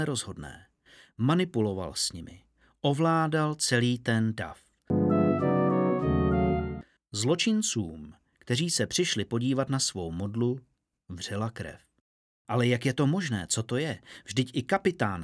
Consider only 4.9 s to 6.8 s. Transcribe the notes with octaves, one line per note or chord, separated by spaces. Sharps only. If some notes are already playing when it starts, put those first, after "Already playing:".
Already playing: G2 D3 F3 G#3 B3
E5
C#3 F#3 B3 D#4 D5
C#5
D#2 C#3 F#3 A3 D#5
F5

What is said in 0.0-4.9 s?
nerozhodné. Manipuloval s nimi. Ovládal celý ten dav.